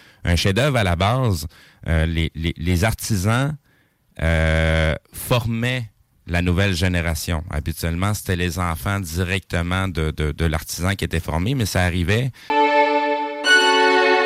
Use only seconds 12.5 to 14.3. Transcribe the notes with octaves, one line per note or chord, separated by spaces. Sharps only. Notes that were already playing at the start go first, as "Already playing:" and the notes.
Already playing: D4 A4
C#4 F#4 A4 F#6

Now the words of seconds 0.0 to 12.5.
Un chef-d'œuvre à la base, euh, les, artisans euh, formaient la nouvelle génération. Habituellement, c'était les enfants directement de, l'artisan qui était formé, mais ça arrivait